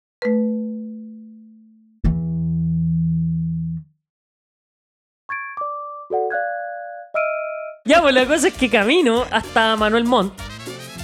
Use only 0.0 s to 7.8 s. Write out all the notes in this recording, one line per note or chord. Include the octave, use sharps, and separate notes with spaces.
A3 B4
E2 E3
C#6 G#6 A6 D7
D5 D6
F#4 A4 D5 F#5
D5 F5 F#6 G#6
D#5 E5 E6 F6 D7 D#7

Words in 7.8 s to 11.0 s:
Ya, pues la cosa es que camino hasta Manuel Montt.